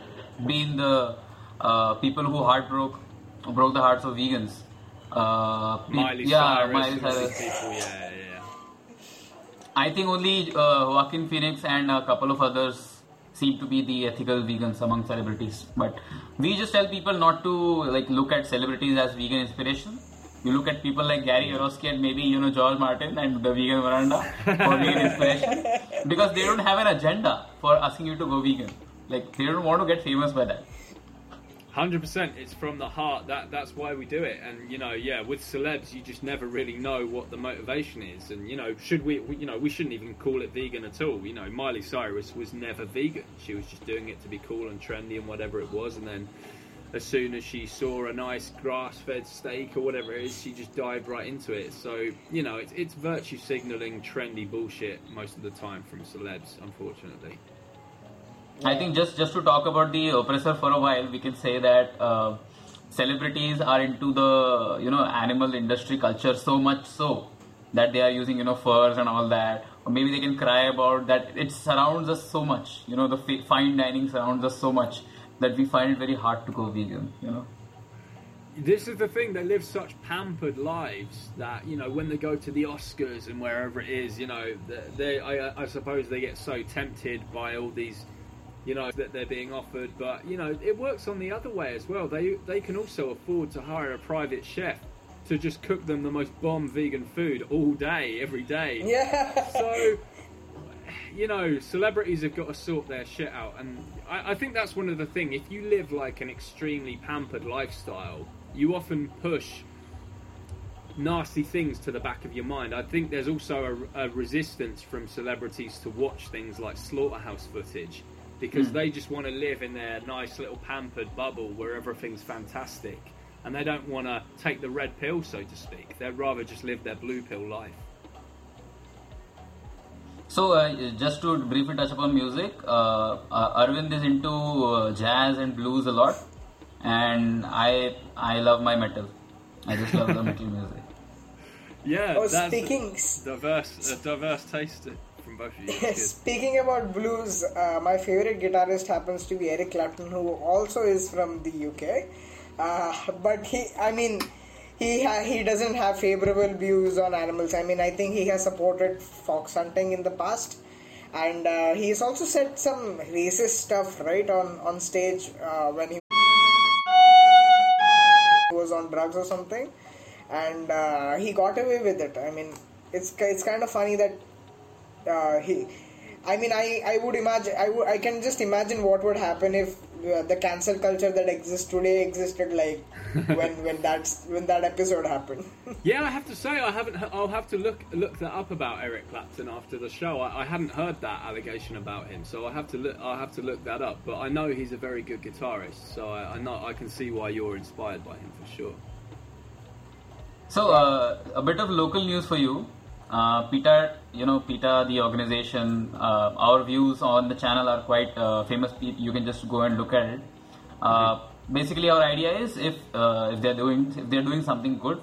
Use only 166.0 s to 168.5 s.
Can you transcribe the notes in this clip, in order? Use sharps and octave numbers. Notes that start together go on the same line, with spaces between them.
C#6
F#5
G#5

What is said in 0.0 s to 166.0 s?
been the uh, people who heart broke broke the hearts of vegans. Uh, Miley yeah, Cyrus, Miley and all these Cyrus. people, yeah, yeah. I think only uh, Joaquin Phoenix and a couple of others seem to be the ethical vegans among celebrities. But we just tell people not to like look at celebrities as vegan inspiration. You look at people like Gary Yourofsky and maybe you know George Martin and the vegan veranda for vegan inspiration because they don't have an agenda for asking you to go vegan. Like they don't want to get famous by that. Hundred percent. It's from the heart. That that's why we do it. And you know, yeah, with celebs, you just never really know what the motivation is. And you know, should we? we- You know, we shouldn't even call it vegan at all. You know, Miley Cyrus was never vegan. She was just doing it to be cool and trendy and whatever it was. And then, as soon as she saw a nice grass-fed steak or whatever it is, she just dived right into it. So you know, it's it's virtue signaling, trendy bullshit most of the time from celebs, unfortunately. I think just just to talk about the oppressor for a while, we can say that uh, celebrities are into the you know animal industry culture so much so that they are using you know furs and all that, or maybe they can cry about that. It surrounds us so much, you know, the fi- fine dining surrounds us so much that we find it very hard to go vegan. You know. This is the thing. They live such pampered lives that you know when they go to the Oscars and wherever it is, you know, they, they I, I suppose they get so tempted by all these, you know, that they're being offered. But you know, it works on the other way as well. They they can also afford to hire a private chef to just cook them the most bomb vegan food all day, every day. yeah, So, you know, celebrities have got to sort their shit out, and I, I think that's one of the thing. If you live like an extremely pampered lifestyle, you often push nasty things to the back of your mind. I think there's also a, a resistance from celebrities to watch things like slaughterhouse footage because hmm. they just want to live in their nice little pampered bubble where everything's fantastic. And they don't want to take the red pill, so to speak. They'd rather just live their blue pill life. So uh, just to briefly touch upon music, uh, uh, Aravind is into uh, jazz and blues a lot, and I I love my metal. I just love the metal music. Yeah, Oh, that's speaking- diverse, a diverse taste from both of you. It's. Speaking about blues, uh, my favorite guitarist happens to be Eric Clapton, who also is from the UK. Uh, but he, I mean, he ha- he doesn't have favorable views on animals. I mean, I think he has supported fox hunting in the past, and uh, he's also said some racist stuff right on on stage uh, when he